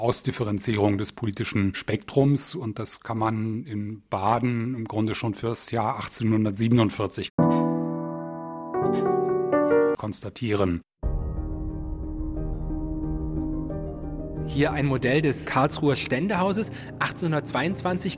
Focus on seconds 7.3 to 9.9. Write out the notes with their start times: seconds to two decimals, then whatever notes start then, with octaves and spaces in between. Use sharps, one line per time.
7.38 E3 B3 D4
8.74 F#4
8.81 D3 F#3 A#3 D4 G4
8.99 G4
9.06 F#4
9.29 F#4
9.52 D4
9.71 A#4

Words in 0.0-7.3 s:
Ausdifferenzierung des politischen Spektrums und das kann man in Baden im Grunde schon fürs Jahr 1847